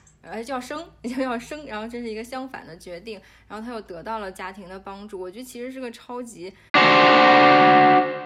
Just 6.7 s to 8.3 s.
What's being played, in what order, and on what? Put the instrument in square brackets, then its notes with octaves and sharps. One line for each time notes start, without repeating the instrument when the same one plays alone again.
[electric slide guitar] D4 F#4 C5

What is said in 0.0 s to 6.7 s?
呃，就要生， 就要生，然后这是一个相反的决定，然后他又得到了家庭的帮助，我觉得其实是个超级。